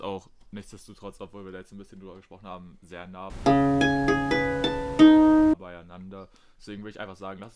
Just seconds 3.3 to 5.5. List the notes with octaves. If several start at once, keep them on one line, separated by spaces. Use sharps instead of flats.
C#3
G#5
G#4
B4
A5
D#4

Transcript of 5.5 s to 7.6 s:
beieinander. Deswegen würde ich einfach sagen, lass